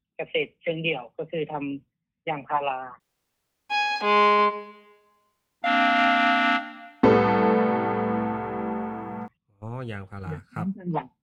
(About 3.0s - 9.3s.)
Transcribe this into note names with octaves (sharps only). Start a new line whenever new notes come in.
G#5
G#3
A#3 C4 D4 F5
C2 A2 G3 B3 A4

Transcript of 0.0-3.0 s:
เกษตรเชิงเดี่ยวก็คือทำยางพารา